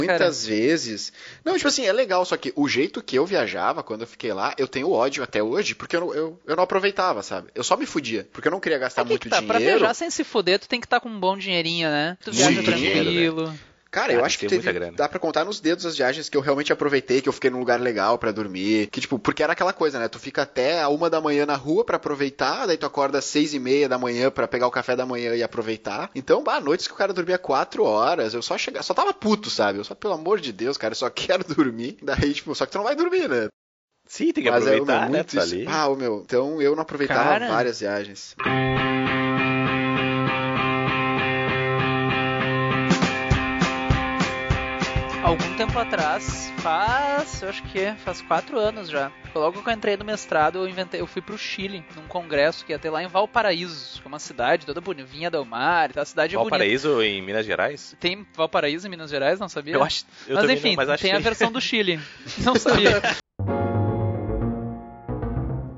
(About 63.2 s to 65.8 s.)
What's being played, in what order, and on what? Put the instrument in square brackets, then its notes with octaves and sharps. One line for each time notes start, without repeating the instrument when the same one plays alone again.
[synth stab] G2
[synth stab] G#2 [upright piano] F#3 A#3 C#4 F4 G#4
[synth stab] G2
G#2
A1 A2
G#2
G#2
A1 A2
A#1 A#2
B1 B2
A#1 A#2
C2 C3
C2 C3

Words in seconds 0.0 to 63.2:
cara? muitas vezes. Não, tipo assim, é legal, só que o jeito que eu viajava quando eu fiquei lá, eu tenho ódio até hoje, porque eu não, eu, eu não aproveitava, sabe? Eu só me fudia, porque eu não queria gastar Aqui muito que tá, pra dinheiro. viajar sem se fuder, tu tem que estar com um bom dinheirinho, né? Tu Muito viaja dinheiro, tranquilo. Cara, eu Ah, acho que teve, dá pra contar nos dedos as viagens que eu realmente aproveitei, que eu fiquei num lugar legal pra dormir. Que, tipo, porque era aquela coisa, né? Tu fica até a uma da manhã na rua pra aproveitar, daí tu acorda às seis e meia da manhã pra pegar o café da manhã e aproveitar. Então, bah, noites que o cara dormia quatro horas, eu só chegava, só tava puto, sabe? Eu só, pelo amor de Deus, cara, eu só quero dormir. Daí, tipo, só que tu não vai dormir, né? Sim, tem que Mas é, aproveitar, meu, né? muito tá isso. ali. Ah, o meu, então eu não aproveitava Cara. várias viagens. Algum tempo atrás, faz, eu acho que é, faz quatro anos já. Logo que eu entrei no mestrado, eu inventei, eu fui pro Chile, num congresso que ia ter lá em Valparaíso, que é uma cidade toda bonita, Vinha del Mar, a cidade é bonita. Valparaíso em Minas Gerais? Tem Valparaíso em Minas Gerais, não sabia? Eu acho. Eu mas enfim, não, mas acho tem a versão do Chile. Não sabia.